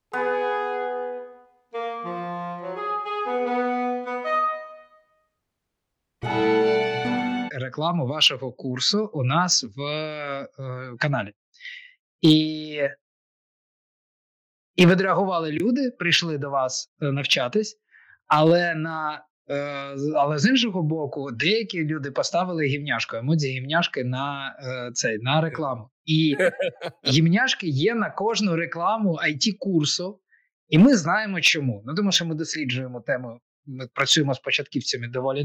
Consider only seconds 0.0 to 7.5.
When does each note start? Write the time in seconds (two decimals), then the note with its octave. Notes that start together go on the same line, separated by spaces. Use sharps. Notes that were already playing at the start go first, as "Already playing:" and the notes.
0.13 B3 G#4
1.74 A#3
2.06 F3
2.62 F#3
2.76 G#4
3.06 G#4
3.26 B3
3.46 B3
4.06 B3
4.25 D#5
6.23 B2 G3 A3 E4 G#4 A4 F#5 A5
6.64 D5
7.05 D#2 G3 B3 D4 F#4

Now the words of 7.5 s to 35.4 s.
рекламу вашого курсу у нас в е, каналі. І і відреагували люди, прийшли до вас е, навчатись, але на е, але з іншого боку, деякі люди поставили гімняшку, емодзі гімняшки на цей на рекламу. І гімняшки є на кожну рекламу it курсу і ми знаємо чому. Ну тому що ми досліджуємо тему. Ми працюємо з початківцями доволі